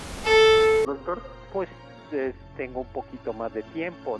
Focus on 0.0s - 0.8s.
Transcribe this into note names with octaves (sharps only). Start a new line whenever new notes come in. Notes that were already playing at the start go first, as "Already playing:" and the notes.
A4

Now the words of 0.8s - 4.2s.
doctor? Pues tengo un poquito más de tiempo,